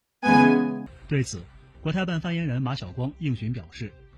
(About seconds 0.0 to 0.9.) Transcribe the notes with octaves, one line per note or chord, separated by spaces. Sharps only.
C#3 E3 G#3 B3 G#5